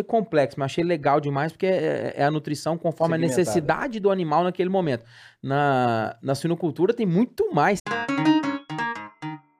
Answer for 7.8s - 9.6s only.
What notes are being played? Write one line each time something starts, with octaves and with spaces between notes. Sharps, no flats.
G#3
G#2 A#3
C#4
D#3
D#4
G#2 C#4
D#3
A#3
G#2
D#3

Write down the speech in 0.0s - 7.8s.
complexo, mas achei legal demais, porque é, é a nutrição conforme a necessidade do animal naquele momento. Na, na suinocultura tem muito mais